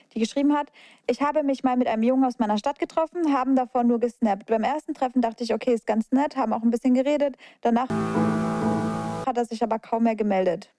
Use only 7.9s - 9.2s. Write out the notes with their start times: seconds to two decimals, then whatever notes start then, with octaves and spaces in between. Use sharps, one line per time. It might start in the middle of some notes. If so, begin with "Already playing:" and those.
Already playing: A2 E3 G4
8.15 A2 E3
8.61 A2 E3